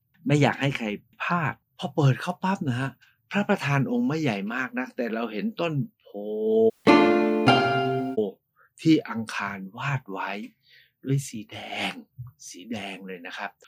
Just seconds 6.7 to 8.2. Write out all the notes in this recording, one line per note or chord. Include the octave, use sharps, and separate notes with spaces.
A3 D4 F4
C3 F5 G5